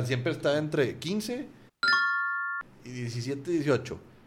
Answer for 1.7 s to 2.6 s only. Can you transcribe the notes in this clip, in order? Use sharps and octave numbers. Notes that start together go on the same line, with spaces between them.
C#6 F6 A6